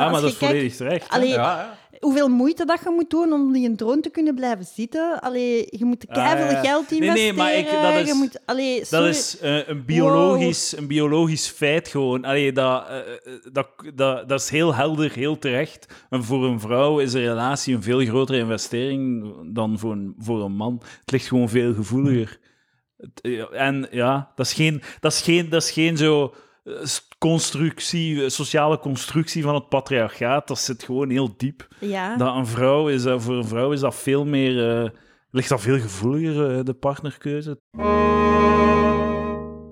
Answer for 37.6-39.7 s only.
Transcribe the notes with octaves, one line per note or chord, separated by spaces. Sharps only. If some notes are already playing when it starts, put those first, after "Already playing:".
D#2 G#3 D#5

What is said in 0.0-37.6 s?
Ah, als maar je dat is kijkt, volledig terecht. Allee, Ja, ja. hoeveel moeite dat je moet doen om die troon te kunnen blijven zitten. Allee, je moet Ah, keiveel ja. geld Nee, investeren. nee, maar ik- dat is- je moet, allee, Dat is eh, een, biologisch, een biologisch feit gewoon. Allee, dat, eh, eh, dat, dat, dat is heel helder, heel terecht. En voor een vrouw is een relatie een veel grotere investering dan voor een, voor een man. Het ligt gewoon veel gevoeliger. En ja, dat is geen, dat is geen, dat is geen zo constructie, eh, sociale constructie van het patriarchaat. Dat zit gewoon heel diep. Ja. Dat een vrouw is, dat- voor een vrouw is dat veel meer, eh, ligt dat veel gevoeliger, eh, de partnerkeuze.